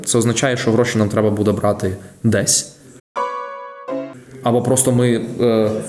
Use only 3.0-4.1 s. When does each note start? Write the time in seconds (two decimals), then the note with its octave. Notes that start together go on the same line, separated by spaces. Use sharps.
3.16 B4 C#5 B5 C#6 D6
3.88 C#3 C#4 E4 C5